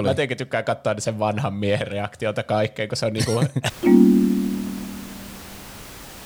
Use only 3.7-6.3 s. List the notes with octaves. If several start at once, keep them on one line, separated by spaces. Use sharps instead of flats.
G3 A#3 B3 C#4 D#4 F4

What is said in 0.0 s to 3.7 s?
Mä jotenkin tykkään katsoa sen vanhan miehen reaktiota kaikkeen, kun se on niinku,